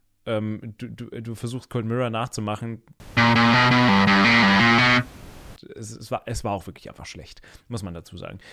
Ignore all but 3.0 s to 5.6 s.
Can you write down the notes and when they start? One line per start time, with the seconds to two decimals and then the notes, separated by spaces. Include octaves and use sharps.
3.17 A#2
3.35 A#2
3.53 B2
3.71 B2
3.88 G2
4.07 G2
4.24 A#2
4.43 G2
4.59 A#2
4.78 B2